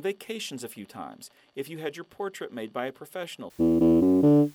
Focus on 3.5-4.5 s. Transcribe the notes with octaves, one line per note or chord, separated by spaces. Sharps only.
E2
E2
F#2
D3